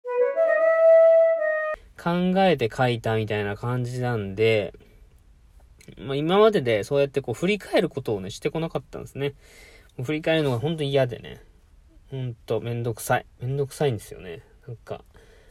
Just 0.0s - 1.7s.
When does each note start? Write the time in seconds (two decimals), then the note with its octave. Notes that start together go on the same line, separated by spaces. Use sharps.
0.05 B4
0.20 C#5
0.35 E5
0.46 D#5
0.59 E5
1.38 D#5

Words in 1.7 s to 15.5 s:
考えて書いたみたいな感じなんで、まあ今まででそうやってこう振り返ることをね、してこなかったんですね。振り返るのが本当に嫌でね。ほんとめんどくさい。めんどくさいんですよね。なんか、